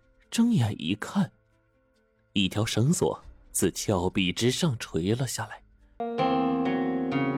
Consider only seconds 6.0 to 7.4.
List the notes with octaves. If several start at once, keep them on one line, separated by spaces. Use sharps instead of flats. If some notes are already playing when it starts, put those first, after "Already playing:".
Already playing: A#3
E2 C4
F#3
C#3